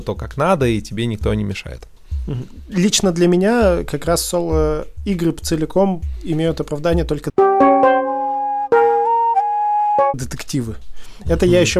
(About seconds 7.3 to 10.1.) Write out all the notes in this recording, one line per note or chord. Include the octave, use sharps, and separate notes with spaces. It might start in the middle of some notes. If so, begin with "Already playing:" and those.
G4 G5
C#4 C#5
C5
G#5
A#4 G#5
A#5
G5
G#5
C#5